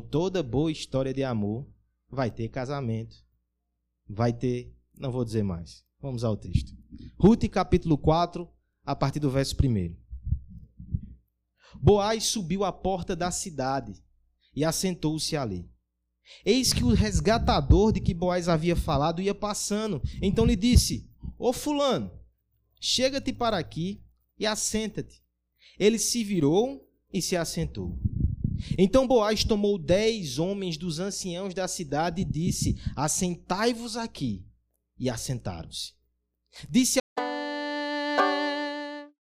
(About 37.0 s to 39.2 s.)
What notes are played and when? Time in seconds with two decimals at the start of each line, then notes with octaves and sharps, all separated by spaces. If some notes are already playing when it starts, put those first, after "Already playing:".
37.18 B3 D4
38.18 G4 C#5 F#5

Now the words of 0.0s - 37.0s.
toda boa história de amor, vai ter casamento, vai ter. Não vou dizer mais. Vamos ao texto. Ruth, capítulo 4, a partir do verso 1. Boaz subiu à porta da cidade e assentou-se ali. Eis que o resgatador de que Boaz havia falado ia passando. Então lhe disse: Ô Fulano, chega-te para aqui e assenta-te. Ele se virou e se assentou. Então Boaz tomou dez homens dos anciãos da cidade e disse: Assentai-vos aqui. E assentaram-se. Disse